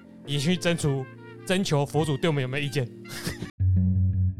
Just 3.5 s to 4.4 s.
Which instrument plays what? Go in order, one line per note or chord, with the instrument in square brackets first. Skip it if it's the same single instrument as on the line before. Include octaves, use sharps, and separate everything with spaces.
[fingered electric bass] F#2
F#3
F#2
F#2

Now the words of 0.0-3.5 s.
你去征出征求佛祖对我们有没有意见？